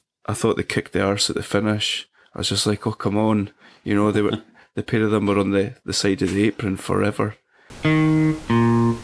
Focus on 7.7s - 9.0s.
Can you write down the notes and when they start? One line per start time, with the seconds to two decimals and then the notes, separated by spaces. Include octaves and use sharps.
7.85 D#3
8.50 A#2